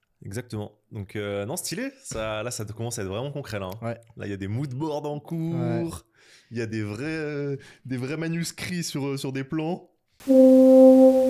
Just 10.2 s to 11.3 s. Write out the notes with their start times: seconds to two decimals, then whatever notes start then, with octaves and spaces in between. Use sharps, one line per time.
10.29 C4